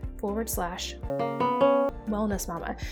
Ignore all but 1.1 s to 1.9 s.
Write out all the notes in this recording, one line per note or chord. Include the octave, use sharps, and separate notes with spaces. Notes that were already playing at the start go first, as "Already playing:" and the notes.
Already playing: C#3
A#3
B3
C#4